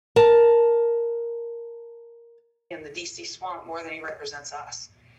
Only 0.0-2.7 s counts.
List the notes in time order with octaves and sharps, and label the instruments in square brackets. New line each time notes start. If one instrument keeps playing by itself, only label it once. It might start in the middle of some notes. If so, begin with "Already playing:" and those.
[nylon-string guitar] A#4 A5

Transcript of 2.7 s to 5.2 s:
and the D.C. swamp more than he represents us.